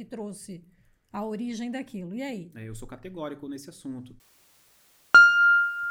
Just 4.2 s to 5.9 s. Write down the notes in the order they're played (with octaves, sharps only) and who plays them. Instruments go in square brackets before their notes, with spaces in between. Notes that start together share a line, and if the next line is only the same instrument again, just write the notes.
[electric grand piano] F6